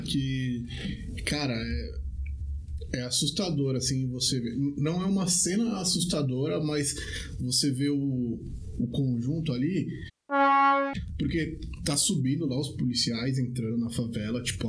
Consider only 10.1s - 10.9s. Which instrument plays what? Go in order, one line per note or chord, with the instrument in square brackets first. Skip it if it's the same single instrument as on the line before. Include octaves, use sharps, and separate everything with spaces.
[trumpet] C#4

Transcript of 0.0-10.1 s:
que, cara, é, é assustador, assim, você vê. Não é uma cena assustadora, mas você vê o, o conjunto ali,